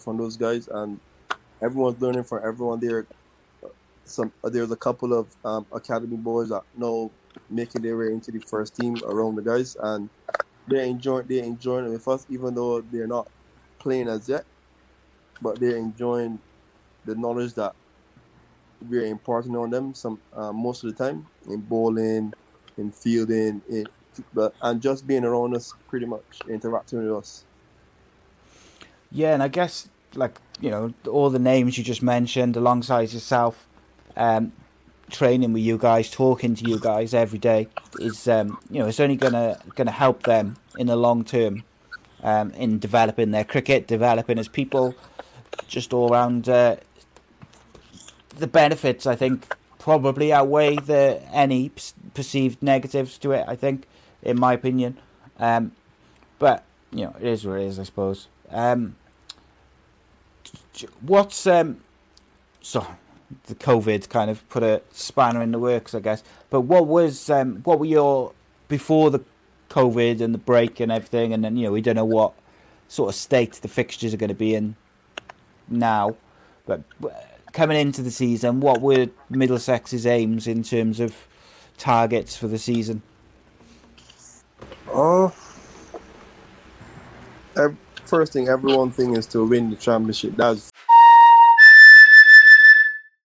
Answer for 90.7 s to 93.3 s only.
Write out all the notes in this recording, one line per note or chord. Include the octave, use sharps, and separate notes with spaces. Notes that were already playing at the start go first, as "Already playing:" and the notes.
A#5
A6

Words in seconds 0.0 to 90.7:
from those guys, and everyone's learning from everyone. There, some there's a couple of um, academy boys that know making their way into the first team around the guys, and they're enjoying they're enjoying it with us, even though they're not playing as yet, but they're enjoying the knowledge that we're imparting on them some uh, most of the time in bowling, in fielding, in, but and just being around us, pretty much interacting with us. Yeah, and I guess like you know all the names you just mentioned alongside yourself, um, training with you guys, talking to you guys every day is, um, you know, it's only gonna gonna help them in the long term um, in developing their cricket, developing as people, just all around. Uh, the benefits, I think, probably outweigh the any perceived negatives to it. I think, in my opinion, um, but you know, it is what it is, I suppose. Um, what's um, so the COVID kind of put a spanner in the works, I guess. But what was um, what were your before the COVID and the break and everything, and then you know we don't know what sort of state the fixtures are going to be in now, but coming into the season, what were Middlesex's aims in terms of targets for the season? Oh, first thing, everyone thing is to win the championship. That's